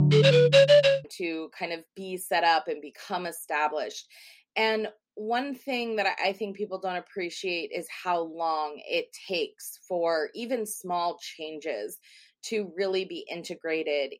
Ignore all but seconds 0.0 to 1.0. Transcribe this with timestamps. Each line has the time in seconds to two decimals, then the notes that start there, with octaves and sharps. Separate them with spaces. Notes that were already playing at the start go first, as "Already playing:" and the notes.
Already playing: D3 F#3
0.12 A4
0.23 C#5
0.32 B4
0.52 C#5
0.68 D5
0.83 C#5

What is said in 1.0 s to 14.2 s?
to kind of be set up and become established and one thing that I think people don't appreciate is how long it takes for even small changes to really be integrated